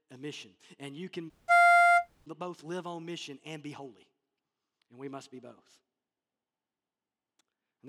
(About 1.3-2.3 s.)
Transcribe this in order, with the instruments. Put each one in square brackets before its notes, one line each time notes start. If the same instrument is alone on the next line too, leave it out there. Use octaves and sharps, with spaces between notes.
[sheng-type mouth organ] F5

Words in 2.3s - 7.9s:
both live on mission and be holy. And we must be both. And